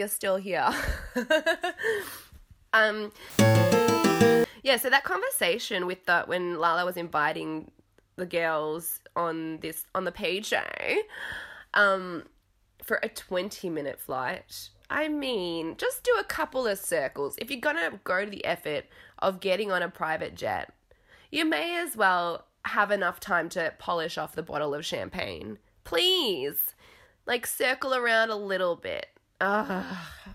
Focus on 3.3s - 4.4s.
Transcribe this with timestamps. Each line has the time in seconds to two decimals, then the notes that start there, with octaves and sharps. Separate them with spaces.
3.39 A2 C#5
3.55 F3
3.72 A#3 A4
3.88 E4
4.04 E3 G4
4.21 A#3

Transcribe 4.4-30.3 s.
yeah, so that conversation with the when Lala was inviting the girls on this on the PJ, um, for a twenty minute flight. I mean, just do a couple of circles. If you're gonna go to the effort of getting on a private jet, you may as well have enough time to polish off the bottle of champagne. Please. Like circle around a little bit. Ugh,